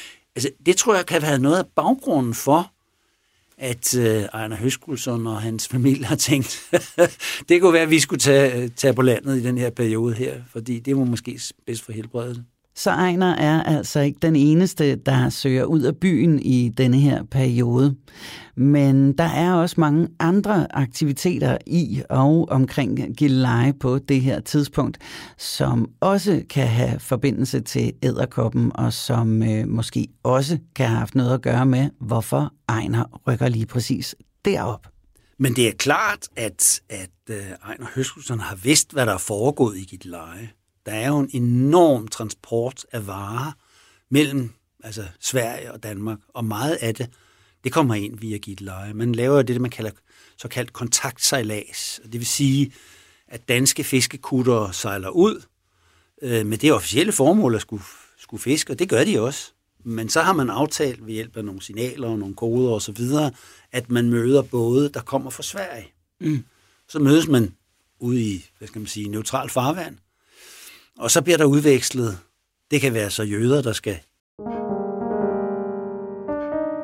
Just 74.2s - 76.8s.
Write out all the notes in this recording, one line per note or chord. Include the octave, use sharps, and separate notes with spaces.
G#3
A#3
G#3
G3
A#3
G#3
G3
G#3
D4
D#4